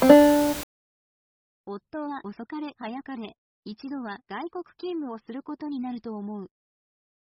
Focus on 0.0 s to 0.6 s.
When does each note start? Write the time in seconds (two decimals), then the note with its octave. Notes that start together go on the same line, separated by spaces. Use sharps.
0.02 C4
0.09 D4